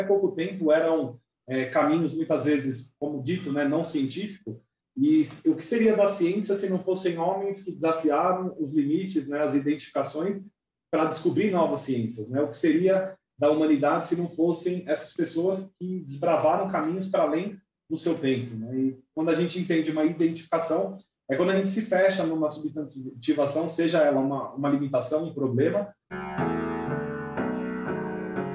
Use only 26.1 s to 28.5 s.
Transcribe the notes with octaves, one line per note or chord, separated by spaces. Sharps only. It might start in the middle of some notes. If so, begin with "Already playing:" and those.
Already playing: C#2 F#3
E2 B2 A3 E4 G#4
E2 D3 A3
B1 B2 F#3 A3
G#1 G#2 F#3 A3
C#3 F#3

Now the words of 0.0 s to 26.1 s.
pouco tempo eram é, caminhos, muitas vezes, como dito, né, não científico, e o que seria da ciência se não fossem homens que desafiaram os limites, né, as identificações, para descobrir novas ciências? Né? O que seria da humanidade se não fossem essas pessoas que desbravaram caminhos para além do seu tempo? Né? E quando a gente entende uma identificação, é quando a gente se fecha numa substantivação, seja ela uma, uma limitação, um problema.